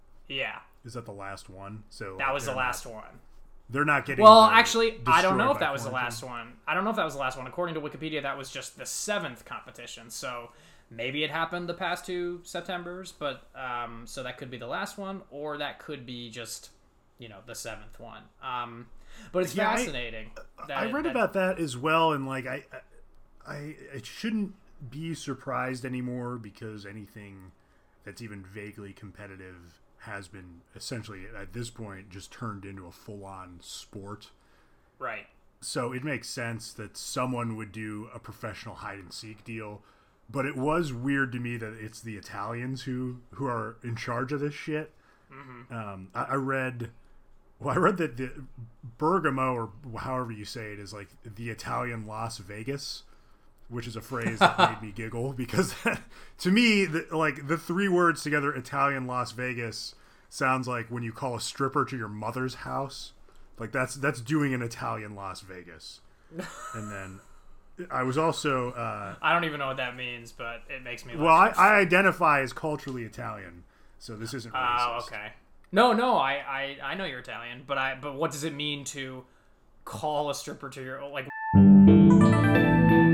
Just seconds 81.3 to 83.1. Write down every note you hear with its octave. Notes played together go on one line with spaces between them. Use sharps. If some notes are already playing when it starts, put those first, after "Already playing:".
Already playing: A5
G1 G2 G3
G1 G2 E3 A3
B4
A1 A2 A3 D4 D5
E5
G5
B1 A2 E3 B3 A5
E3 B3 A5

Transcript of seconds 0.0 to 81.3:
Yeah, Is that the last one? So that was the last Not, one. they're not getting. Well, actually, I don't know if that was the last one. I don't know if that was the last one. According to Wikipedia, that was just the seventh competition. So maybe it happened the past two September's, but um, so that could be the last one, or that could be just you know the seventh one. Um, but it's Yeah, I- fascinating. that I it- read that- about that as well, and like I, I, I shouldn't be surprised anymore because anything that's even vaguely competitive has been essentially at this point just turned into a full-on sport. right. So it makes sense that someone would do a professional hide and seek deal. But it was weird to me that it's the Italians who who are in charge of this shit. Um, I, I read, well, I read that the Bergamo or however you say it is like the Italian Las Vegas, which is a phrase that made me giggle because to me, the, like the three words together, Italian Las Vegas, sounds like when you call a stripper to your mother's house. Like that's that's doing an Italian Las Vegas, and then I was also uh, I don't even know what that means, but it makes me. well, I. I identify as culturally Italian, so this isn't. Oh, okay. No, no, I, I, I know you're Italian, but I, but what does it mean to call a stripper to your like?